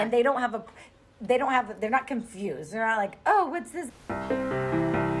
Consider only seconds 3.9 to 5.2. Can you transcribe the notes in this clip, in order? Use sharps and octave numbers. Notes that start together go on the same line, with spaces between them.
C2
C4
C3
E3
C2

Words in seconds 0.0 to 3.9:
And they don't have a, they don't have, they're not confused. They're not like, oh, what's this?